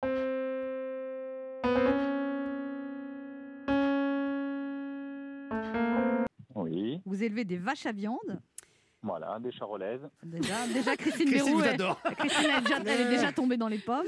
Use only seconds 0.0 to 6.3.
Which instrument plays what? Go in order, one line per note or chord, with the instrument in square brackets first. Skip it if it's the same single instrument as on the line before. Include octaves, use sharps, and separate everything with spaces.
[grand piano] C4
B3
C4
C#4
C#4
A3
A#3
B3
C4